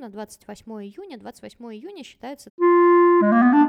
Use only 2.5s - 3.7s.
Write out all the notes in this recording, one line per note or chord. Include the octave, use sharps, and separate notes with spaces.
F4
G#3
A#3
B3
D4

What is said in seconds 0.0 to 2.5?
на 28 июня. 28 июня считается